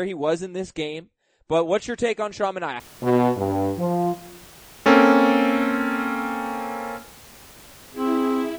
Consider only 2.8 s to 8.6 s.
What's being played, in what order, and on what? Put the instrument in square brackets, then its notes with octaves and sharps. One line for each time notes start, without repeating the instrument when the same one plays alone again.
[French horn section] B2
G2
F3
[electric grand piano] A#3 C4 C#4 A4
[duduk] C4 [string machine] E4 [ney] G#4